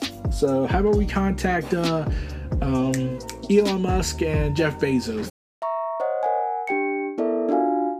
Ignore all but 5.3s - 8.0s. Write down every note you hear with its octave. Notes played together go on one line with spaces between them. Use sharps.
E5 A#5 C#6
C5 C#5 D#5 F#5
A#4 F#5 G#5
D4 G4 G5 C#7
B3 E4 A4 A#4 D5 E5
D4 F4 F#4 F5 G#5